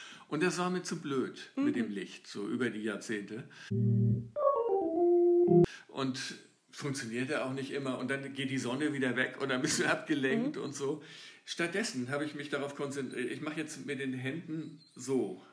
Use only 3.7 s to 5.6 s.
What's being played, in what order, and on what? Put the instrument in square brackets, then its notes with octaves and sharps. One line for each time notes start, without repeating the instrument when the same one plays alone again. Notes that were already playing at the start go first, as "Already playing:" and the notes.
Already playing: [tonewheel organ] A#2 G3
D5
C#5
A#4
G4
E4
F4
E3 G3 F4